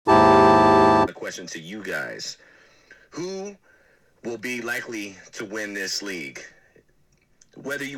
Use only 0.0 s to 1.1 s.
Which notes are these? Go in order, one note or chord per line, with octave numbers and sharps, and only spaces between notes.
D#2 G#2 E4 G4 A5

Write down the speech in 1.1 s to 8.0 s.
the question to you guys. Who will be likely to win this league? Whether you